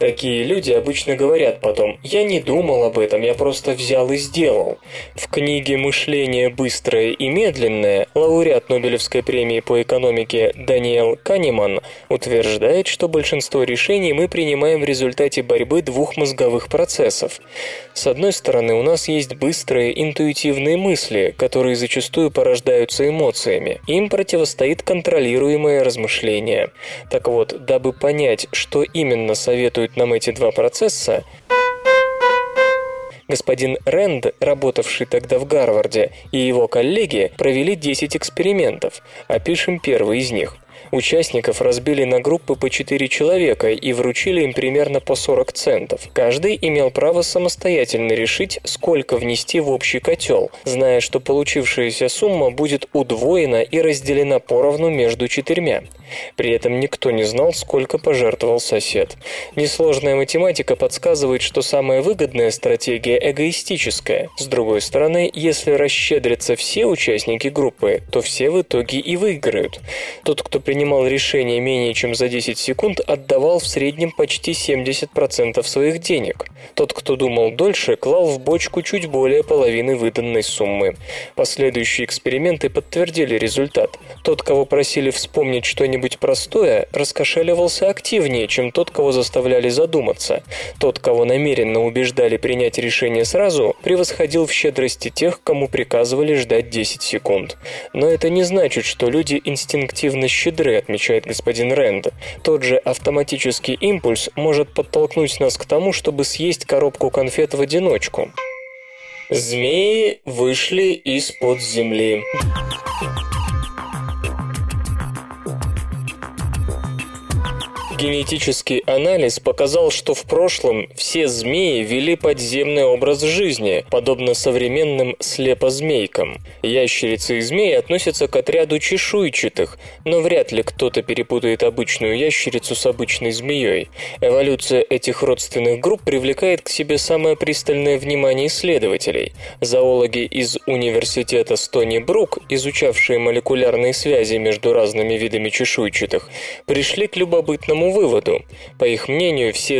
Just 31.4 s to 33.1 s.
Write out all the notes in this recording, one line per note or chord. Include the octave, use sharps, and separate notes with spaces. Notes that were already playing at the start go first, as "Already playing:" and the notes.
B4
C5
B4
C5